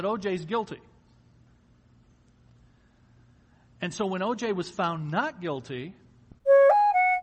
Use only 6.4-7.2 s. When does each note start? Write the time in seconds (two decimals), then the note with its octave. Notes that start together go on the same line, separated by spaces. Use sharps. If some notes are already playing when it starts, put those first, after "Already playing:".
6.46 C#5
6.70 G#5
6.93 F#5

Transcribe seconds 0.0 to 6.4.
OJ is guilty. And so when OJ was found not guilty,